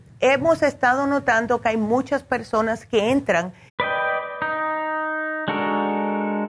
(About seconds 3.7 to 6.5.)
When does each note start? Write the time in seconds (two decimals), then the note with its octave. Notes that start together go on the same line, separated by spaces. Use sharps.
3.80 B4 D5 D#5 G5
4.42 D#4
5.48 G#3 D4 F#4 A4 A#4